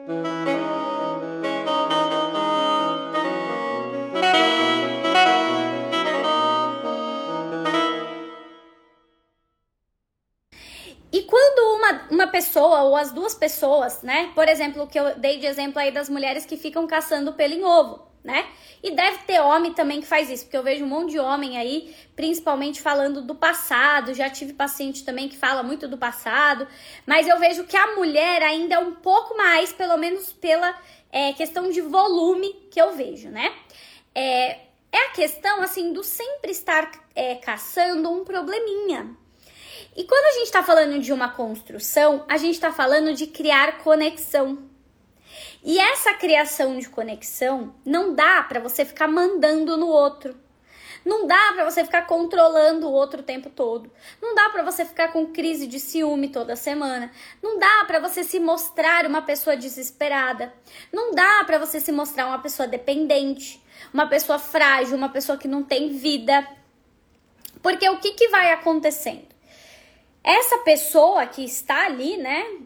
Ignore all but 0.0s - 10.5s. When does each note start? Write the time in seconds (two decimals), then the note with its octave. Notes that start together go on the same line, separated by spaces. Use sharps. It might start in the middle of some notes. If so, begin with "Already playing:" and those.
Already playing: C#4
0.09 E3
0.23 E4
0.30 E3
0.45 C#4
0.53 G#3 D#4
0.75 C#4
0.98 E3
1.20 E3
1.42 G#3 C#4
1.65 C#4 D#4
1.89 E3 D#4
2.10 E3 D#4
2.33 G#3 D#4
2.56 C#4
2.77 E3
3.00 E3
3.12 D#4
3.23 F#3 C#4
3.46 A#3
3.68 B2
3.90 C#4
4.13 F#3 E4
4.21 F#4
4.31 A#3 E4
4.58 B2
4.80 C#4
5.03 F#3 E4
5.13 F#4
5.25 A#3 E4
5.48 B2
5.70 C#4
5.92 F#3 E4
6.04 D#4
6.13 A#3 C#4
6.23 D#4
6.37 B2
6.61 C#4
6.83 A#3 D#4
7.06 C#4
7.28 E3
7.51 E3
7.64 D#4
7.73 A#3 E4